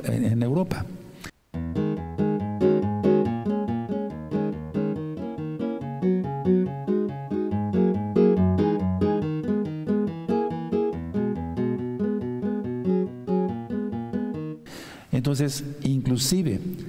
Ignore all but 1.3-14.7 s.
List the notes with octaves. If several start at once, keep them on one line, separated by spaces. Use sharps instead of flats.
E2
D#3 G#3
E2
D#3 G#3
G#2
D#3 G#3 C#4 F#4
G#2
D#3 G#3 C#4 F#4
A#2
G#3 C#4
A#2
G#3 C#4
D#2
D#3 G#3 C#4
D#2
D#3 G#3 C#4
D#3
A#3 C#4 E4
D#3
A#3 C#4 E4
C#3
F#3 B3 F#4
C#3
F#3 B3 F#4
C#3
G#3 D#4 F#4
C#3
G#3 D#4 F#4
G#2
F#3 A#3 E4 G#4
G#2
F#3 A#3 E4 G#4
F#2
E3 G#3 D#4 G#4
F#2
E3 G#3 D#4 G#4
D#3
G#3 B3
D#3
G#3 B3
E3
A#3 E4 G#4
E3
A#3 E4 G#4
E2
B2 G#3
E2
B2 G#3
B2
G#3 B3
B2
G#3 B3
B2
F#3 C#4 G#4
B2
F#3 C#4 G#4
A#2
G#3 B3
A#2
G#3 B3
D#3